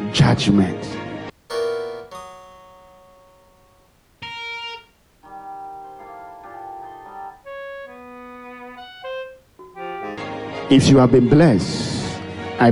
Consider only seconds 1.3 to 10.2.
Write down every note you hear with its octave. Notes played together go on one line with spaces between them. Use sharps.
A#2 A#3 B3 E4 F#4 G5
F#3 D#6
A#4
D#3 G3
C5
A#3 E4 A4 F5
A#2 E3 G4 A4
D#4 A4 A5 C6
F#3 G3 D#5
C#5
B3
F#5
C5
F#4
F3 G4
G#2 G#4 F5